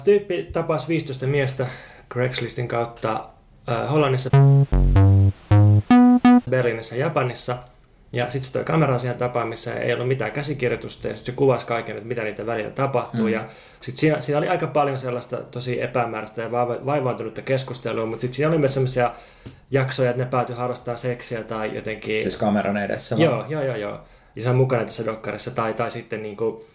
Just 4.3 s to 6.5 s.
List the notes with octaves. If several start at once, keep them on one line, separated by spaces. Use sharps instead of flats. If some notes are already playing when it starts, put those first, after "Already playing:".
C#3
F#1
G2
G#2
B3
B3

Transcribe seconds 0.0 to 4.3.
tyyppi tapasi 15 miestä Craigslistin kautta äh, Hollannissa,